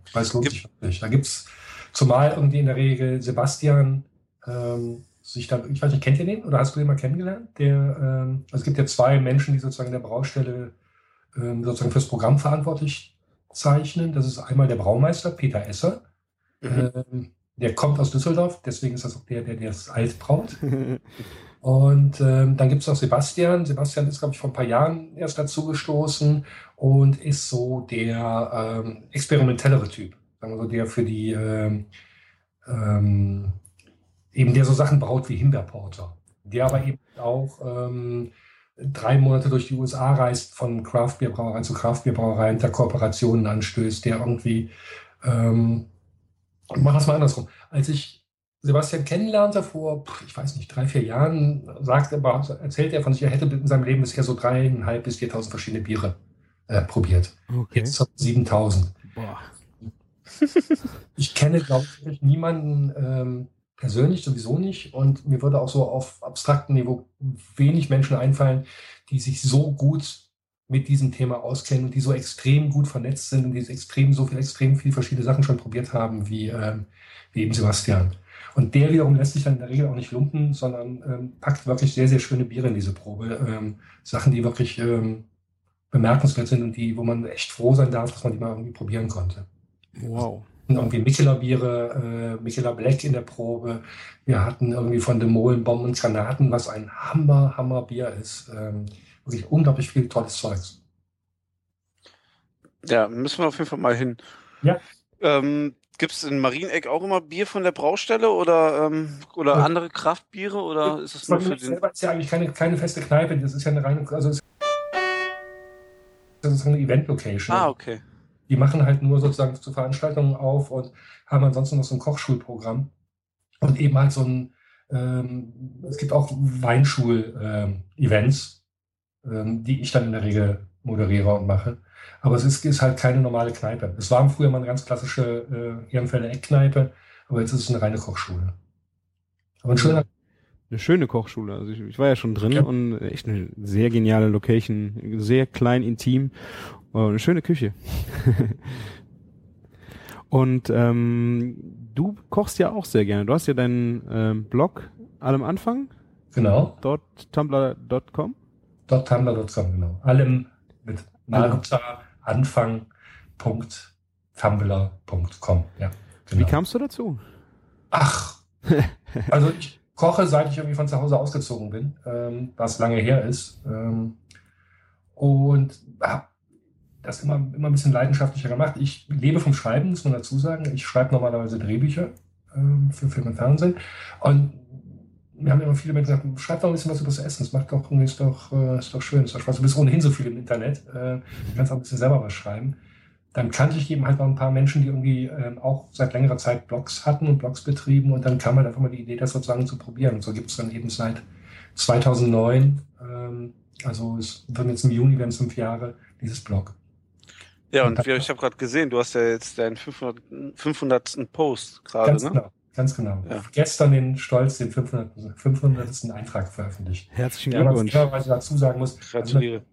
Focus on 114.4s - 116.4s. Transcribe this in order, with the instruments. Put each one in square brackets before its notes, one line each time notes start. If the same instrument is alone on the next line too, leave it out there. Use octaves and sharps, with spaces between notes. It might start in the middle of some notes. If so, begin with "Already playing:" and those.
[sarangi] D5
F#4